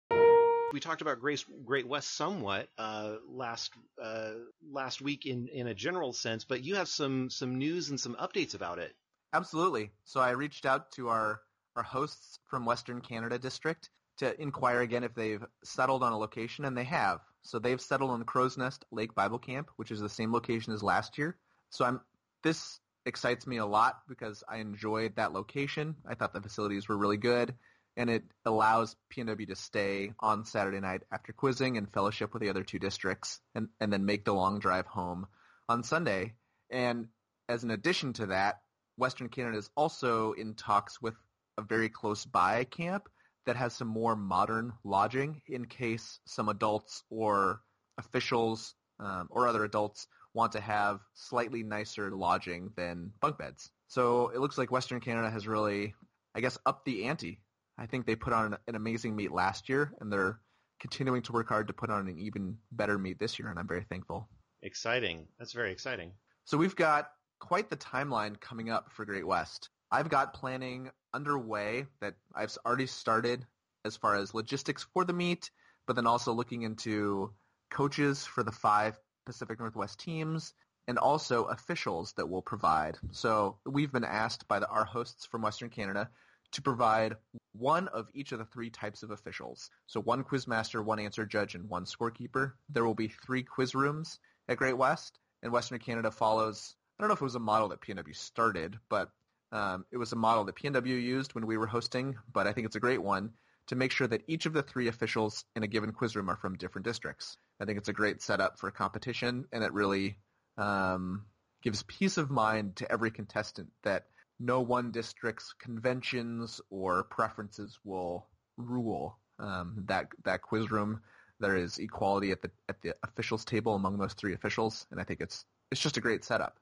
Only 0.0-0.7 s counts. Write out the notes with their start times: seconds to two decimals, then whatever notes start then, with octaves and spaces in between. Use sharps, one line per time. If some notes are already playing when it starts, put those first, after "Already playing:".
0.11 A#4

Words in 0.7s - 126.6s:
We talked about Grace, Great West somewhat uh, last uh, last week in, in a general sense, but you have some some news and some updates about it. Absolutely. So I reached out to our, our hosts from Western Canada District to inquire again if they've settled on a location, and they have. So they've settled on Crow's Nest Lake Bible Camp, which is the same location as last year. So I'm this excites me a lot because I enjoyed that location. I thought the facilities were really good, and it allows PNW to stay on Saturday night after quizzing and fellowship with the other two districts, and, and then make the long drive home on Sunday. And as an addition to that, Western Canada is also in talks with a very close by camp that has some more modern lodging in case some adults or officials um, or other adults want to have slightly nicer lodging than bunk beds. So it looks like Western Canada has really, I guess, upped the ante. I think they put on an, an amazing meet last year, and they're continuing to work hard to put on an even better meet this year, and I'm very thankful. Exciting. That's very exciting. So we've got quite the timeline coming up for Great West. I've got planning underway that I've already started as far as logistics for the meet, but then also looking into coaches for the five Pacific Northwest teams and also officials that will provide. So we've been asked by the, our hosts from Western Canada to provide one of each of the three types of officials. So one quizmaster, one answer judge, and one scorekeeper. There will be three quiz rooms at Great West, and Western Canada follows. I don't know if it was a model that PNW started, but um, it was a model that PNW used when we were hosting. But I think it's a great one to make sure that each of the three officials in a given quiz room are from different districts. I think it's a great setup for competition, and it really um, gives peace of mind to every contestant that no one district's conventions or preferences will rule um, that that quiz room. There is equality at the at the officials table among those three officials, and I think it's it's just a great setup.